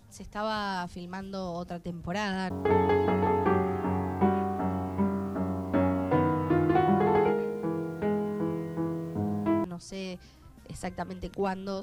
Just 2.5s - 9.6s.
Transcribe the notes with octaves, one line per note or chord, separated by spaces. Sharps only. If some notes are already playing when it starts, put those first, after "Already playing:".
Already playing: F#2 C#3
G#4
F#2 A4
G#4
F#2 G#4
A4
G#4
F#3 G4
F#2
G3 F#4
F#2
G3
F#2
F#2 C#4
D#3 B3
D#3 F4
F4
F#4
G3
G#4
A4
G#4
G#3 A#4
E3
G#3
E3
E3
G#2
E4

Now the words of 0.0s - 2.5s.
se estaba filmando otra temporada,